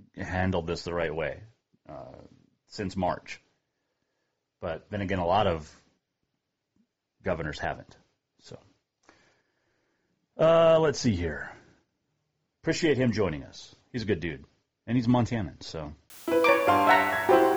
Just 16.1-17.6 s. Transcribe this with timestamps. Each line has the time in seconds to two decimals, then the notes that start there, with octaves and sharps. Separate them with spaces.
16.28 E4 B4
16.44 C#5 A#5 D6
16.67 G2 F5 C6
16.87 E5 F#5 A#5
17.13 G#6
17.29 E4 F#4 G4 C5